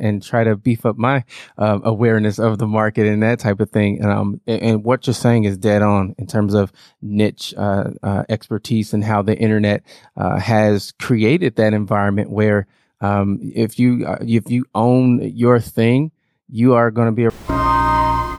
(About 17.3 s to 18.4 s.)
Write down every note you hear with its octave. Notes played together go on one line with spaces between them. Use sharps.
A#1 F3 C#4 D#4 C6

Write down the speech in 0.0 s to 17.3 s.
and try to beef up my uh, awareness of the market and that type of thing. And, Um, and, and, what you're saying is dead on in terms of niche uh, uh expertise and how the internet uh, has created that environment where um, if you uh, if you own your thing, you are going to be a